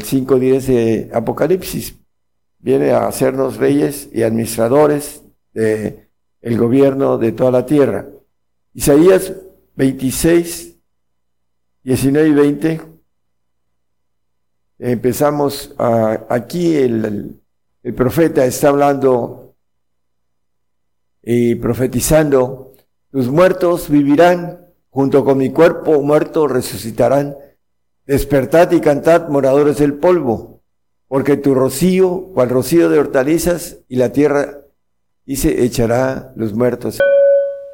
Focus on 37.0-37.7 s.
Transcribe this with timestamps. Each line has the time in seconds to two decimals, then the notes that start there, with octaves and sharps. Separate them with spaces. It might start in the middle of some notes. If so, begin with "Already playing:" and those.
Already playing: C#5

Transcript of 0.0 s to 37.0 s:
5.10 de Apocalipsis viene a hacernos reyes y administradores de el gobierno de toda la tierra. Isaías 26, 19 y 20. Empezamos aquí el, el profeta está hablando y profetizando, tus muertos vivirán, junto con mi cuerpo muerto resucitarán. Despertad y cantad, moradores del polvo porque tu rocío, cual rocío de hortalizas, y la tierra, dice, echará los muertos.